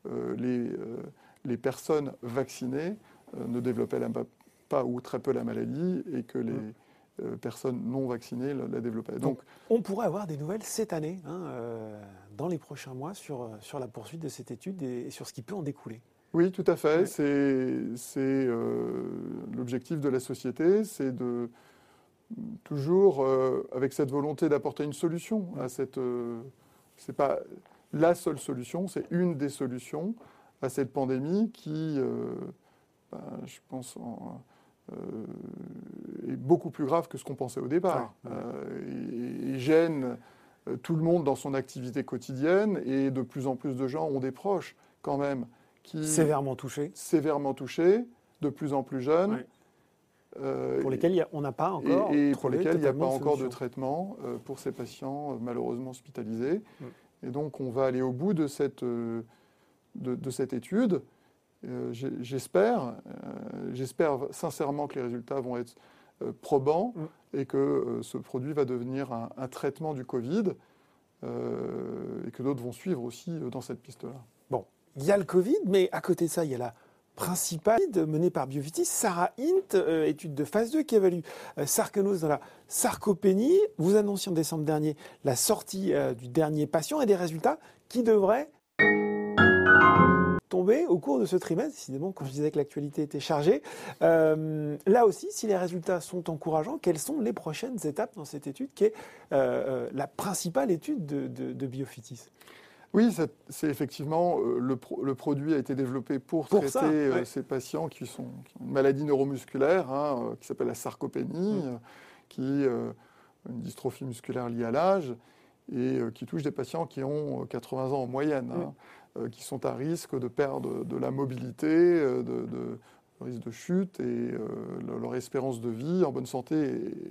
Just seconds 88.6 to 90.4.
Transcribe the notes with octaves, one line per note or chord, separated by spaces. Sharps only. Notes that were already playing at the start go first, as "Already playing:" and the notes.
D#3 G#3 D#4 A#6 C#7
F#2 D#3 F#3 F6 G#6
D#6 F#6
F6
C6 D#6
F2 C#3 F#3 C4 C6 D#6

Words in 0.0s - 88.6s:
les, les personnes vaccinées euh, ne développaient pas ou très peu la maladie et que les euh, personnes non vaccinées la, développaient. Donc, on pourrait avoir des nouvelles cette année, hein, euh, dans les prochains mois, sur, sur la poursuite de cette étude et, sur ce qui peut en découler. Oui, tout à fait. C'est l'objectif de la société, c'est de toujours avec cette volonté d'apporter une solution à cette. c'est pas la seule solution, c'est une des solutions à cette pandémie qui ben, je pense, euh, est beaucoup plus grave que ce qu'on pensait au départ. Euh, et, gêne euh, tout le monde dans son activité quotidienne et de plus en plus de gens ont des proches quand même qui... Sévèrement touchés. Sévèrement touchés, de plus en plus jeunes. pour lesquels on n'a pas encore et, pour lesquels il n'y a pas encore de traitement pour ces patients malheureusement hospitalisés. Mm. Et donc on va aller au bout de cette, de, de cette étude euh, j'espère, euh, j'espère sincèrement que les résultats vont être euh, probants mm. et que ce produit va devenir un, traitement du Covid et que d'autres vont suivre aussi dans cette piste-là. Il y a le Covid, mais à côté de ça, il y a la principale menée par Biovitis, Sarah Int, étude de phase 2 qui évalue sarconose dans la sarcopénie. Vous annonciez en décembre dernier la sortie du dernier patient et des résultats qui devraient